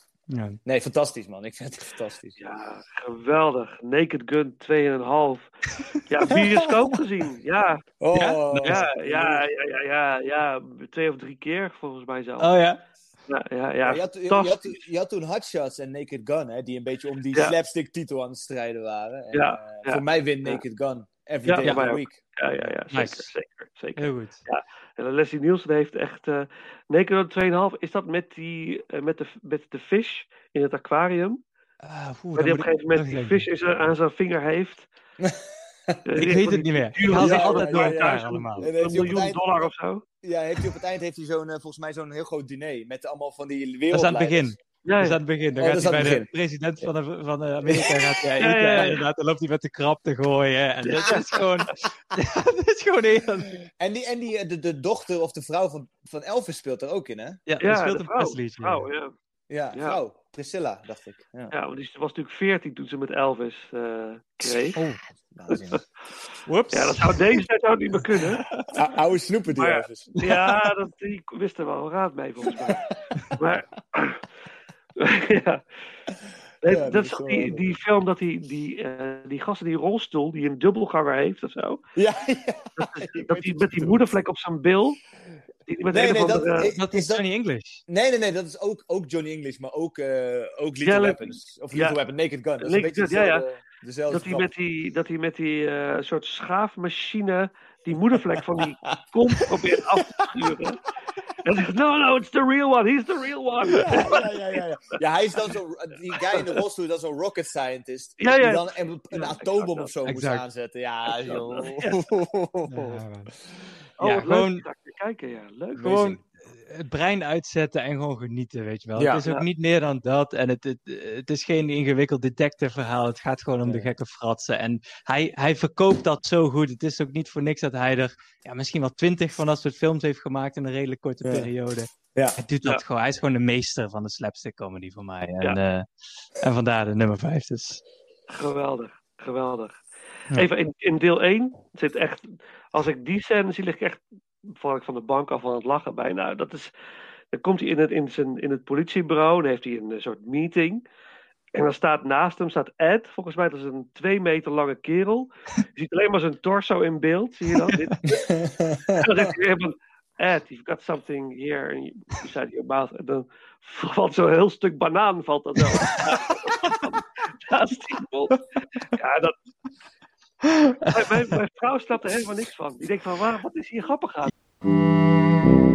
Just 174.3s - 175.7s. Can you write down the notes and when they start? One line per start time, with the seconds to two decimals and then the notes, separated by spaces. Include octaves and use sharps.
174.65 G2 E3
175.43 C2